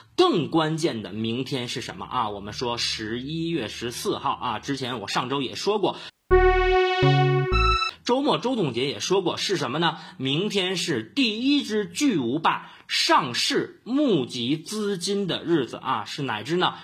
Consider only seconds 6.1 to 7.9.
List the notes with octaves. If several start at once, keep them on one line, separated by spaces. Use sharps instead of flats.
D#1 F#4
C#3
A1 E6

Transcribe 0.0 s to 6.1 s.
更关键的，明天是什么啊？我们说十一月十四号啊，之前我上周也说过，